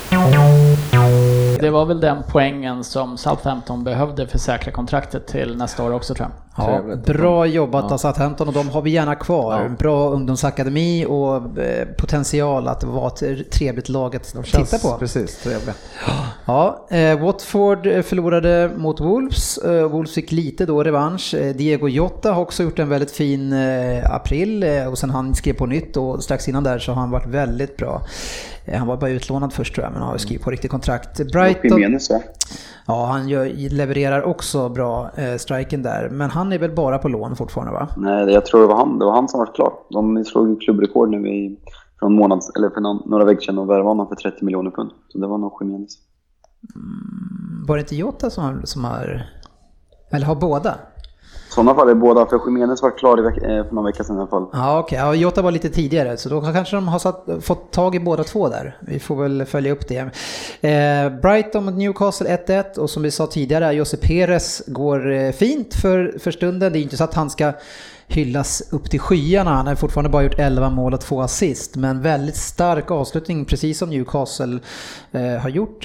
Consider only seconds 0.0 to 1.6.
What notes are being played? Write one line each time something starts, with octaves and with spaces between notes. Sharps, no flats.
F#3
C3
D3
B2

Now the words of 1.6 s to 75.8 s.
Och det var väl den poängen som Southampton behövde för att säkra kontraktet till nästa år också tror jag. Ja, bra jobbat Ja. av Southampton och de har vi gärna kvar. Ja. Bra ungdomsakademi och eh, potential att vara ett trevligt lag att titta på. Precis, trevliga. Ja, eh, Watford eh, förlorade mot Wolves. Wolves fick lite då revansch. Diego Jota har också gjort en väldigt fin april och sen han skrev på nytt och strax innan där så har han varit väldigt bra. Eh, han var bara utlånad först tror jag men har skrivit på riktigt kontrakt. Brighton, Jimenez va? ja han gör, levererar också bra eh, striken där men han är väl bara på lån fortfarande va? Nej, jag tror det var han. Det var han som var klar. De slog ju klubbrekord nu i, för, månads, eller för någon, några veckor sedan och värvade honom för 30 miljoner pund. Så det var nog Jimenez. Var det inte Jota som som har eller har båda? Sådana fall är båda, för Jiménez var klar veck, eh, för någon vecka sedan i alla fall. Ja okej, ja, Jota var lite tidigare så då kanske de har satt, fått tag i båda två där. Vi får väl följa upp det. Eh, Brighton mot Newcastle 1-1 och som vi sa tidigare, Jose Perez går eh, fint för, för stunden. Det är inte så att han ska hyllas upp till skyarna. Han har fortfarande bara gjort 11 mål och 2 assist. Men väldigt stark avslutning, precis som Newcastle eh, har gjort